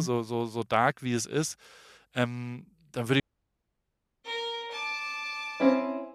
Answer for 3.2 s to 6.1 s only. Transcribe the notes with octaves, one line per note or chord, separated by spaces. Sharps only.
A#4
A5 D6
C4 C#4 E4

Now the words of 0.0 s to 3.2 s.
so, so, so dark wie es ist, ähm, dann würde